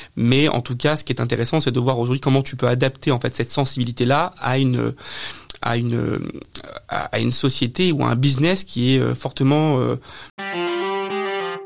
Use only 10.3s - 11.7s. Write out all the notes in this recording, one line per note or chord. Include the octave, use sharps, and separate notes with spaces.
G3
F3 F4
G3
G4
G#3 G4
G3
F3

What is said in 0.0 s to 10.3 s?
Mais en tout cas, ce qui est intéressant, c'est de voir aujourd'hui comment tu peux adapter en fait cette sensibilité-là à une à une à une société ou à un business qui est euh, fortement euh,